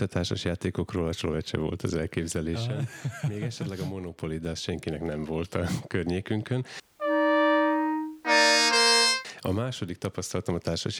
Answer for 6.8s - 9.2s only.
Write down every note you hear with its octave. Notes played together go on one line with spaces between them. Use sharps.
D#4 D5
A#3 D#4 D5
A#4 C5